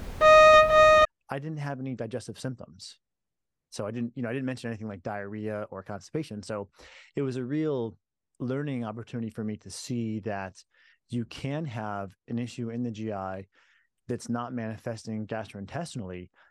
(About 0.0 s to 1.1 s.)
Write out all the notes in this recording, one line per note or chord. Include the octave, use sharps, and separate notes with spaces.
D#5
D#5